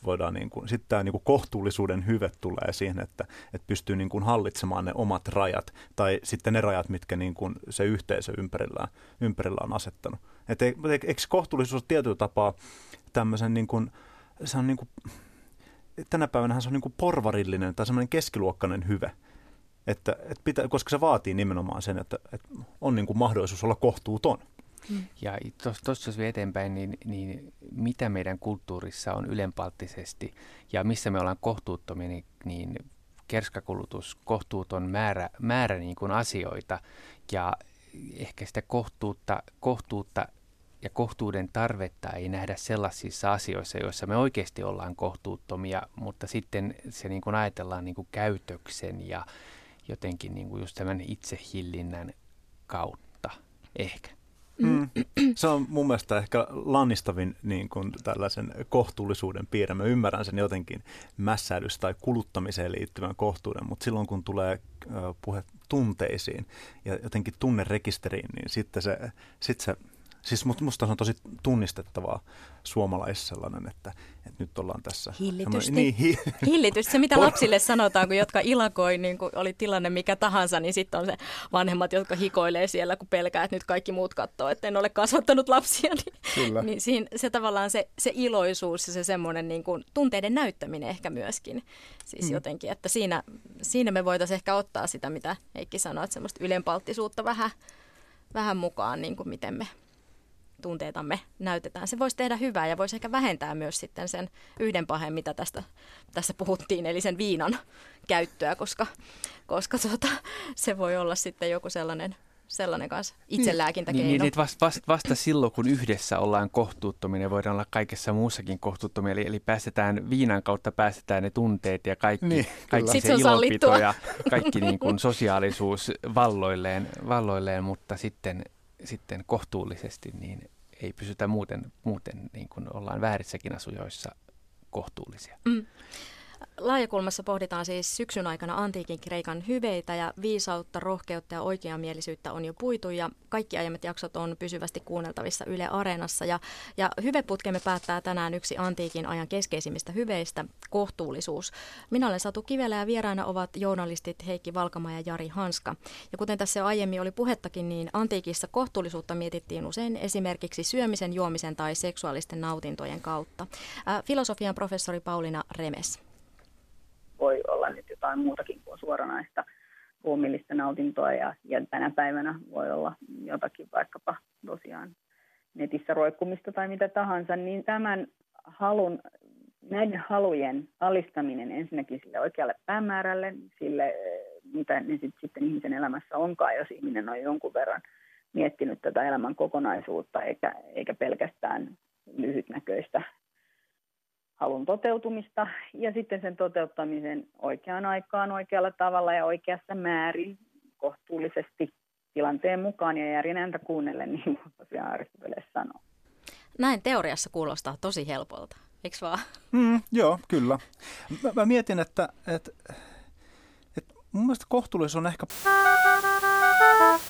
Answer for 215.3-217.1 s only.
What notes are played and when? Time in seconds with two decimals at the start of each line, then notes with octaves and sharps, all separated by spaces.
215.45 G4
215.65 F#5
215.84 G4
216.03 G4
216.22 G4
216.42 F#5
216.60 A4
216.80 E4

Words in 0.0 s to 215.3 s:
voidaan niin kuin, sit tämä niin kuin kohtuullisuuden hyve tulee siihen, että, että pystyy niin kuin hallitsemaan ne omat rajat tai sitten ne rajat, mitkä niin kuin se yhteisö ympärillä, ympärillä on asettanut. Et eikö kohtuullisuus ole tietyllä tapaa tämmöisen niin kuin, se on niin kuin, tänä päivänä se on niin kuin porvarillinen tai semmoinen keskiluokkainen hyve. Että, että pitää, koska se vaatii nimenomaan sen, että, että on niin kuin mahdollisuus olla kohtuuton. Mm. Ja tuossa jos eteenpäin, niin, niin mitä meidän kulttuurissa on ylenpalttisesti ja missä me ollaan kohtuuttomia, niin, niin kerskakulutus, kohtuuton määrä, määrä niin kuin asioita ja ehkä sitä kohtuutta, kohtuutta ja kohtuuden tarvetta ei nähdä sellaisissa asioissa, joissa me oikeasti ollaan kohtuuttomia, mutta sitten se niin kuin ajatellaan niin kuin käytöksen ja jotenkin niin kuin just tämän itsehillinnän kautta ehkä. Mm. Se on mun mielestä ehkä lannistavin niin kuin tällaisen kohtuullisuuden piirre. Mä ymmärrän sen jotenkin mässäilys- tai kuluttamiseen liittyvän kohtuuden, mutta silloin kun tulee puhe tunteisiin ja jotenkin tunnerekisteriin, niin sitten se, sit se Siis musta se on tosi tunnistettavaa suomalaisessa sellainen, että, että nyt ollaan tässä. Hillitysti. Niin, hi- Hillitysti. Se, mitä lapsille sanotaan, kun jotka ilakoi, niin kun oli tilanne mikä tahansa, niin sitten on se vanhemmat, jotka hikoilee siellä, kun pelkää, että nyt kaikki muut katsoo, että en ole kasvattanut lapsia. Niin, Kyllä. niin siinä, se tavallaan se, se iloisuus ja se semmoinen niin kuin tunteiden näyttäminen ehkä myöskin. Siis mm. jotenkin, että siinä, siinä me voitaisiin ehkä ottaa sitä, mitä Heikki sanoi, että semmoista ylenpalttisuutta vähän, vähän mukaan, niin kuin miten me tunteitamme näytetään. Se voisi tehdä hyvää ja voisi ehkä vähentää myös sitten sen yhden pahen, mitä tästä, tässä puhuttiin, eli sen viinan käyttöä, koska, koska tuota, se voi olla sitten joku sellainen sellainen kanssa itselääkintäkeino. Niin, niin vasta, vasta, vasta silloin, kun yhdessä ollaan kohtuuttomia, voidaan olla kaikessa muussakin kohtuuttomia. Eli, eli päästetään viinan kautta päästetään ne tunteet ja kaikki, niin, kaikki se, se ilonpito ja kaikki niin kuin sosiaalisuus valloilleen, valloilleen mutta sitten, sitten kohtuullisesti niin ei pysytä muuten, muuten niin kuin ollaan väärissäkin asujoissa kohtuullisia. Mm. Laajakulmassa pohditaan siis syksyn aikana antiikin Kreikan hyveitä ja viisautta, rohkeutta ja oikeamielisyyttä on jo puitu ja kaikki aiemmat jaksot on pysyvästi kuunneltavissa Yle Areenassa. Ja, ja hyveputkemme päättää tänään yksi antiikin ajan keskeisimmistä hyveistä, kohtuullisuus. Minä olen Satu Kivelä ja vieraina ovat journalistit Heikki Valkama ja Jari Hanska. Ja kuten tässä jo aiemmin oli puhettakin, niin antiikissa kohtuullisuutta mietittiin usein esimerkiksi syömisen, juomisen tai seksuaalisten nautintojen kautta. Filosofian professori Paulina Remes voi olla nyt jotain muutakin kuin suoranaista ruumillista nautintoa ja, ja tänä päivänä voi olla jotakin vaikkapa tosiaan netissä roikkumista tai mitä tahansa, niin tämän halun, näiden halujen alistaminen ensinnäkin sille oikealle päämäärälle, sille mitä ne sit, sitten ihmisen elämässä onkaan, jos ihminen on jonkun verran miettinyt tätä elämän kokonaisuutta eikä, eikä pelkästään lyhytnäköistä halun toteutumista ja sitten sen toteuttamisen oikeaan aikaan, oikealla tavalla ja oikeassa määrin kohtuullisesti tilanteen mukaan ja järjen ääntä kuunnellen, niin kuin tosiaan Aristoteles sanoo. Näin teoriassa kuulostaa tosi helpolta, eikö vaan? Mm, joo, kyllä. Mä, mä mietin, että, että, että mun mielestä kohtuullisuus on ehkä